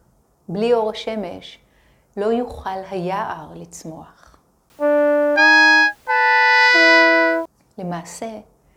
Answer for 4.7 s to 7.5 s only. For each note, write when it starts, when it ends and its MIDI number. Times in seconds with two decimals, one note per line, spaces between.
4.81 5.34 62
5.37 5.84 63
5.37 5.87 80
6.09 7.37 71
6.09 6.68 81
6.75 7.41 64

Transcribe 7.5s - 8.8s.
למעשה,